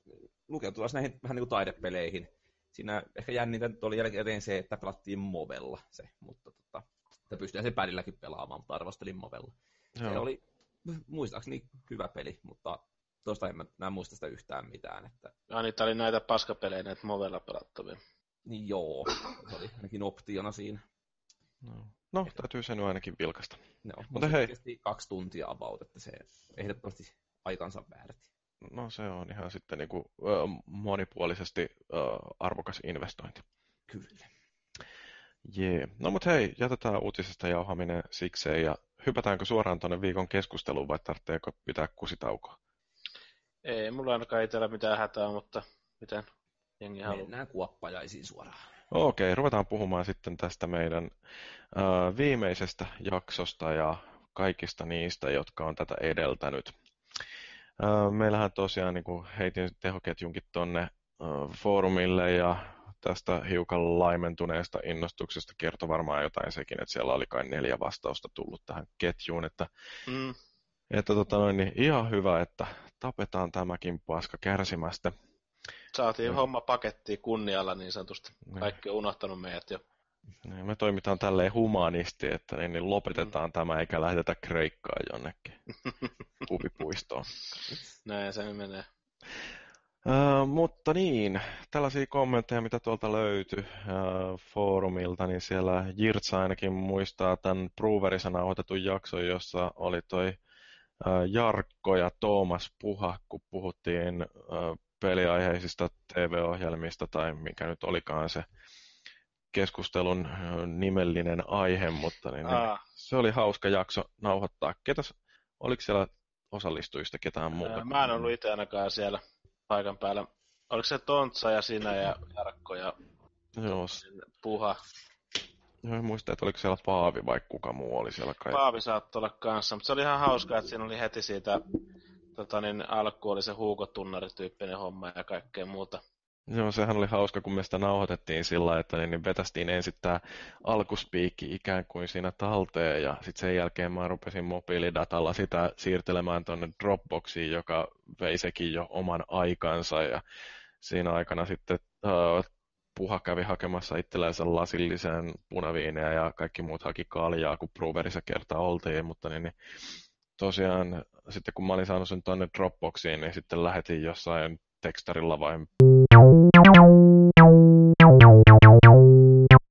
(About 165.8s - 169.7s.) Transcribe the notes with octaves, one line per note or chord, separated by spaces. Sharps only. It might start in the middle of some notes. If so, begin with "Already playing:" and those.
Already playing: C3
A#2
C3
E3
F3
F3
G3
F3
E3
E3
C3
A#2
A2
A2
A2
A#2
A#2
C3
C3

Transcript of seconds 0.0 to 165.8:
lukeutuu taas näihin vähän niin kuin taidepeleihin. Siinä ehkä jännintä oli jälkeen se, että pelattiin Movella se, mutta tota, että pystyy sen pädilläkin pelaamaan, mutta arvostelin Movella. Se Joo. oli muistaakseni hyvä peli, mutta tuosta en mä, mä en muista sitä yhtään mitään. Että, Ja niitä oli näitä paskapelejä, näitä Movella pelattavia. niin joo, se oli ainakin optiona siinä. No. no, täytyy sen ainakin vilkasta. No, Mutta hei. kaksi tuntia about, että se ehdottomasti aikansa väärti. No se on ihan sitten niin kuin, monipuolisesti arvokas investointi. Kyllä. Jee. No mut hei, jätetään uutisesta jauhaminen sikseen ja hypätäänkö suoraan tuonne viikon keskusteluun vai tarvitseeko pitää kusitaukoa? Ei mulla ainakaan itsellä mitään hätää, mutta miten jengi haluaa. Mennään kuoppajaisiin suoraan. Okei, ruvetaan puhumaan sitten tästä meidän ö, viimeisestä jaksosta ja kaikista niistä, jotka on tätä edeltänyt. Meillähän tosiaan niin kuin heitin tehoketjunkin tonne ö, foorumille ja tästä hiukan laimentuneesta innostuksesta kertoi varmaan jotain sekin, että siellä oli kai neljä vastausta tullut tähän ketjuun, että, Mm. että tota noin, niin ihan hyvä, että tapetaan tämäkin paska kärsimästä. Saatiin Mm. homma pakettiin kunnialla niin sanotusti. Niin. Kaikki on unohtanut meidät jo. Niin, me toimitaan tälleen humanisti, että niin, niin lopetetaan tämä eikä lähdetä Kreikkaan jonnekin huvipuistoon. Näin se menee. Uh, mutta niin, tällaisia kommentteja, mitä tuolta löytyi uh, foorumilta, niin siellä Jirtsa ainakin muistaa tämän Proverissa nauhoitetun jakson, jossa oli toi uh, Jarkko ja Toomas Puha, kun puhuttiin uh, peliaiheisista TV-ohjelmista tai mikä nyt olikaan se keskustelun nimellinen aihe, mutta niin, niin, Aa, se oli hauska jakso nauhoittaa. Ketäs, oliko siellä osallistujista ketään muuta? ää, mä en ollut itse ainakaan siellä paikan päällä. Oliko se Tontsa ja sinä ja Jarkko ja Joo, Puha? joo, en muista, että oliko siellä Paavi vai kuka muu oli siellä kai. Paavi saattoi olla kanssa, mutta se oli ihan hauskaa, että siinä oli heti siitä tota niin, alku oli se huukotunnarityyppinen homma ja kaikkea muuta. Joo, sehän oli hauska, kun me sitä nauhoitettiin sillä että niin vetästiin ensin tämä alkuspiikki ikään kuin siinä talteen ja sitten sen jälkeen mä rupesin mobiilidatalla sitä siirtelemään tuonne Dropboxiin, joka vei sekin jo oman aikansa ja siinä aikana sitten uh, Puha kävi hakemassa itsellänsä lasillisen punaviineä ja kaikki muut haki kaljaa, kun Proverissa kerta oltiin, mutta niin, niin tosiaan sitten kun mä olin saanut sen tuonne Dropboxiin, niin sitten lähetin jossain tekstarilla vai